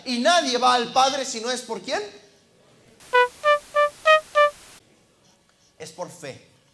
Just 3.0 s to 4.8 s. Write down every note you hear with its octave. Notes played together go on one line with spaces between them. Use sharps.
B4
D5
D5
D#5
D5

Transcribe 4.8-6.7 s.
Es por fe.